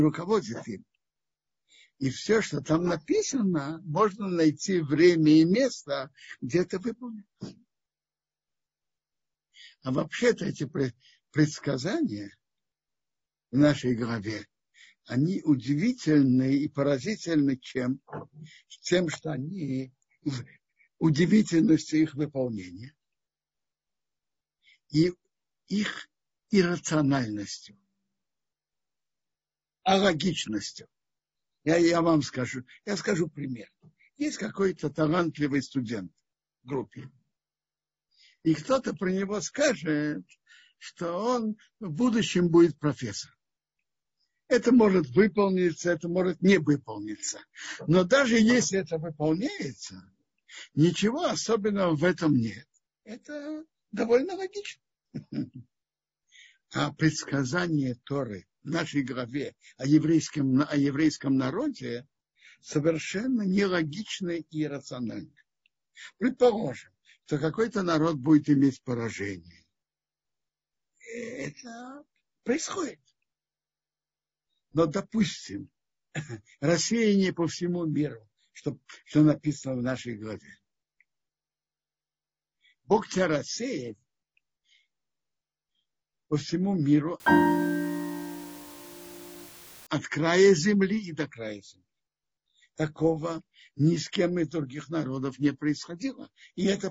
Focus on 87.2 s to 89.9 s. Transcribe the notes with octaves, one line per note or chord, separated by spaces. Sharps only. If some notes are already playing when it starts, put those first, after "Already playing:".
F3 D4 A#5 G6